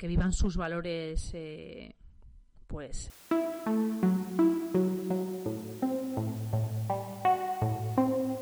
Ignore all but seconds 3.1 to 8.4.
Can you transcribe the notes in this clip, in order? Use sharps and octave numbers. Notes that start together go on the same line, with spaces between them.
E4
A3
F#3
E4
F#3
F#3
A2
C4
A2
A2
G3
F#4
A2
C4